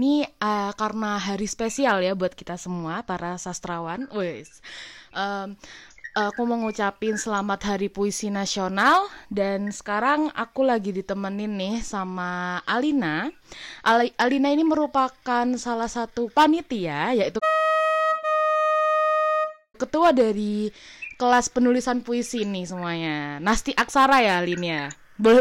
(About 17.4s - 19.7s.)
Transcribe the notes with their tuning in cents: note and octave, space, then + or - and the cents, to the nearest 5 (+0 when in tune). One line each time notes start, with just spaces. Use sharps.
D#5 +30
D#5 -5